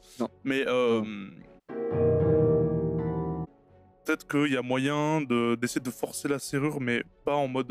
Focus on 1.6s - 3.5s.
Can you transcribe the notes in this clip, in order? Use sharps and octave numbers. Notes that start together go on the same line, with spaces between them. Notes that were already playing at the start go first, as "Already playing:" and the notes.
A#3 C4 E4 F#4 G4
F#1 B2 D#3 A#3 G4 D#6
D#2 A#2 E3 G3 D#4
C4 F#5 A5 B5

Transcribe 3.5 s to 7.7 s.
peut-être qu'il y a moyen de- d'essayer de forcer la serrure, mais pas en mode